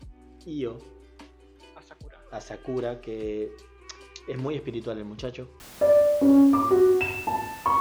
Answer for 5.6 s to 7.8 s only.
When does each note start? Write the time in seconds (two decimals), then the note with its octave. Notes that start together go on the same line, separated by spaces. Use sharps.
5.81 D5
6.21 C#4
6.53 D6
6.70 F#4
7.01 E7
7.27 A5
7.66 C#6